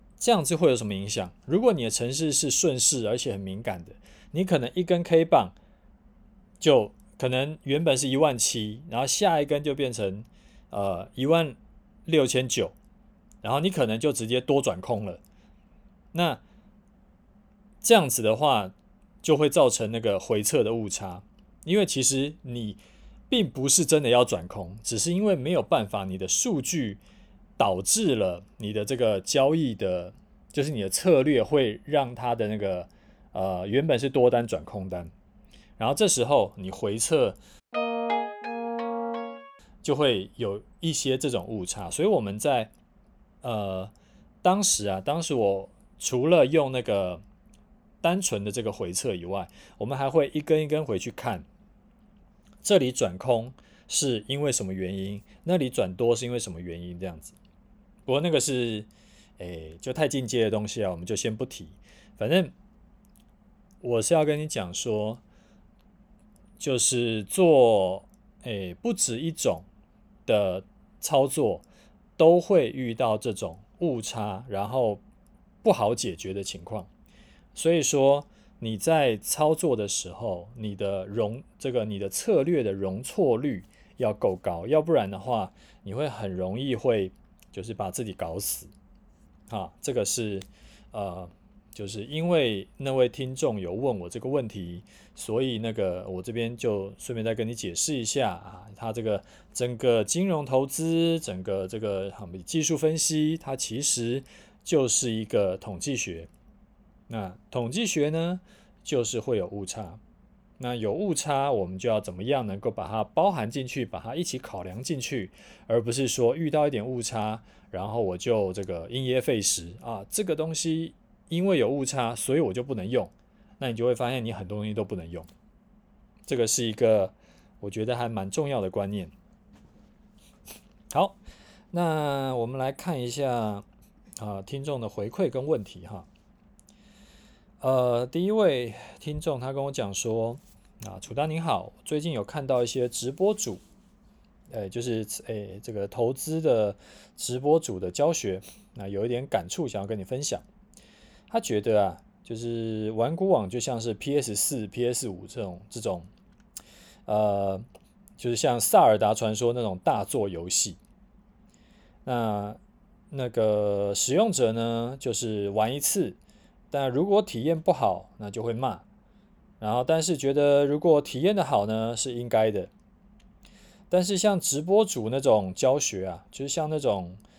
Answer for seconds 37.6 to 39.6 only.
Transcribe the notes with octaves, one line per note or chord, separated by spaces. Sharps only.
A#3 D#5
G#4
A#3 G#5
C#4
C#5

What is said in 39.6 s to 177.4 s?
就会有一些这种误差，所以我们在呃当时啊，当时我除了用那个单纯的这个回测以外，我们还会一根一根回去看。这里转空是因为什么原因？那里转多是因为什么原因？这样子，不过那个是，诶，就太进阶的东西啊，我们就先不提。反正我是要跟你讲说，就是做，诶，不止一种的操作都会遇到这种误差，然后不好解决的情况。所以说。你在操作的时候，你的容这个你的策略的容错率要够高，要不然的话，你会很容易会就是把自己搞死，啊，这个是呃，就是因为那位听众有问我这个问题，所以那个我这边就顺便再跟你解释一下啊，它这个整个金融投资，整个这个技术分析，它其实就是一个统计学。那统计学呢，就是会有误差。那有误差，我们就要怎么样能够把它包含进去，把它一起考量进去，而不是说遇到一点误差，然后我就这个因噎废食啊，这个东西。因为有误差，所以我就不能用。那你就会发现，你很多东西都不能用。这个是一个我觉得还蛮重要的观念。好，那我们来看一下啊、听众的回馈跟问题哈。呃，第一位听众他跟我讲说啊，楚大您好，最近有看到一些直播主，呃，就是诶这个投资的直播主的教学，那有一点感触，想要跟你分享。他觉得啊，就是玩股网就像是 PS 四、PS 五这种这种，呃，就是像萨尔达传说那种大作游戏。那那个使用者呢，就是玩一次，但如果体验不好，那就会骂。然后，但是觉得如果体验的好呢，是应该的。但是像直播主那种教学啊，就是像那种，